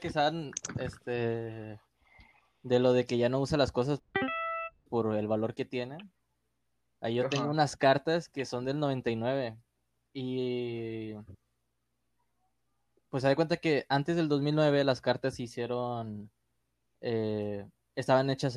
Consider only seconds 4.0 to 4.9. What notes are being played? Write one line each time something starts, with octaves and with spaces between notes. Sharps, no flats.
G4
C4
E5